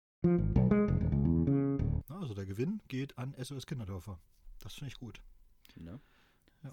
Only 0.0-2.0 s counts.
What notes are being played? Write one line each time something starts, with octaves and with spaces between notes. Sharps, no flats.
F3
G#1
B1
G#3
F1
D#1
C#2
E2
C#3
D1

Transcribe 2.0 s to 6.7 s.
Ja, Also der Gewinn geht an SOS Kinderdörfer. Das finde ich gut. Ne? Ja.